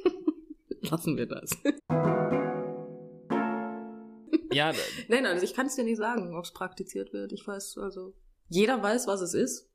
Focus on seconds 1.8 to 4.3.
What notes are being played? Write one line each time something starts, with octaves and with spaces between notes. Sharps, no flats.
D#3 B3 E4
E3 G#3 F4 F#4
B3 C#4 F#4
A3 C#4 F4 A4 A#4